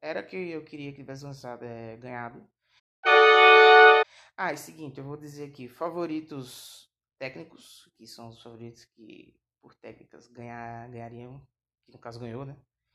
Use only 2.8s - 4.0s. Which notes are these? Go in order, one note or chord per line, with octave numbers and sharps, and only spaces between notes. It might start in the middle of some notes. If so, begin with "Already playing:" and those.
F#4 A4 D5 D#5 F#5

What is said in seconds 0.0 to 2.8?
Era que eu queria que tivesse lançado, é, ganhado.